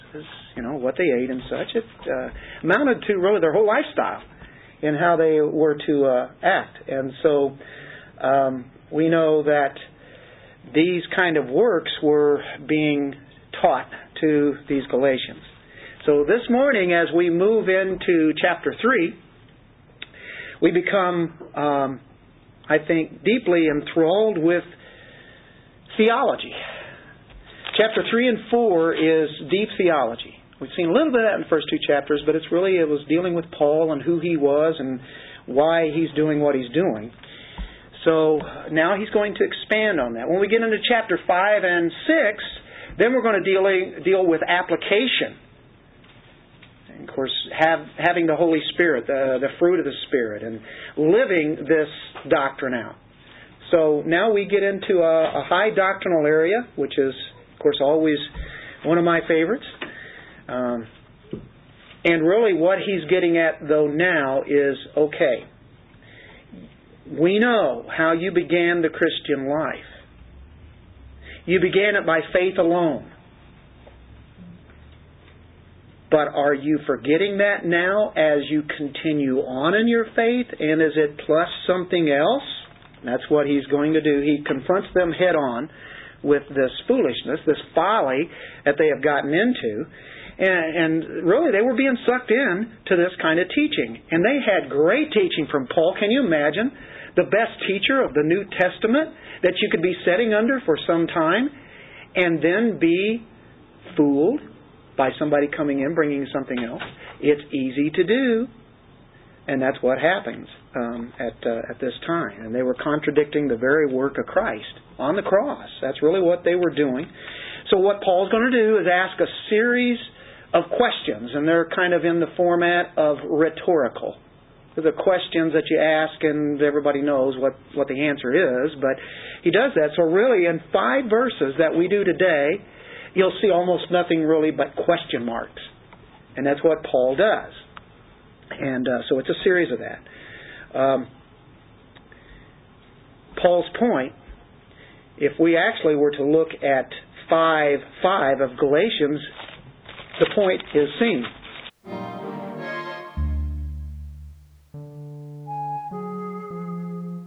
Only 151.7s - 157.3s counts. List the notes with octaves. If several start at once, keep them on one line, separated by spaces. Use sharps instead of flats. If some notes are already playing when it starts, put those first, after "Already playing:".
F#2 A#2 G3 D#4 F4
D3 D#3 G3 A3 A#3
F4 C#5 D#5 A5 C6
D2
D3
G#5
F#3 G#4
F3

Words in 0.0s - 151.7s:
as you know what they ate and such. It uh, amounted to really their whole lifestyle and how they were to uh, act, and so um, we know that these kind of works were being taught to these Galatians. So this morning, as we move into chapter three, we become, um, I think, deeply enthralled with theology. Chapter 3 and 4 is deep theology. We've seen a little bit of that in the first two chapters, but it's really, it was dealing with Paul and who he was and why he's doing what he's doing. So now he's going to expand on that. When we get into chapter 5 and 6, then we're going to deal, deal with application. And of course, have, having the Holy Spirit, the, the fruit of the Spirit, and living this doctrine out. So now we get into a, a high doctrinal area, which is, of course, always one of my favorites. Um, and really, what he's getting at, though, now is okay, we know how you began the Christian life. You began it by faith alone. But are you forgetting that now as you continue on in your faith? And is it plus something else? That's what he's going to do. He confronts them head on with this foolishness, this folly that they have gotten into. And, and, really, they were being sucked in to this kind of teaching. And they had great teaching from Paul. Can you imagine? The best teacher of the New Testament that you could be setting under for some time and then be fooled by somebody coming in bringing something else. It's easy to do. And that's what happens um, at uh, at this time. And they were contradicting the very work of Christ on the cross. That's really what they were doing. So what Paul's going to do is ask a series of questions, and they're kind of in the format of rhetorical. The questions that you ask, and everybody knows what, what the answer is, but he does that. So, really, in five verses that we do today, you'll see almost nothing really but question marks. And that's what Paul does. And uh, so it's a series of that. Um, Paul's point, if we actually were to look at 5 5 of Galatians, the point is seen.